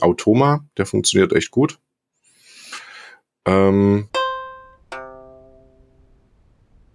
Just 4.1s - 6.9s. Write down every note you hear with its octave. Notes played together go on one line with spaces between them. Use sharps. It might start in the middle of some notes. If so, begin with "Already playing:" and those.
C5
C3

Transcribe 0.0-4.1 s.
Automa, der funktioniert echt gut. Ähm,